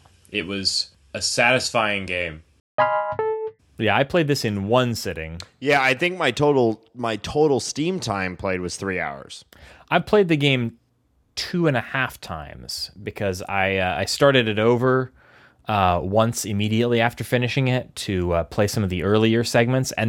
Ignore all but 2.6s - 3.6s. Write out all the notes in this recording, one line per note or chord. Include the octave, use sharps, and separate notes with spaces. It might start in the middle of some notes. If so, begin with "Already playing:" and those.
D#5 G#5 B5 C6 F6
A4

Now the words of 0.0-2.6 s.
it was a satisfying game.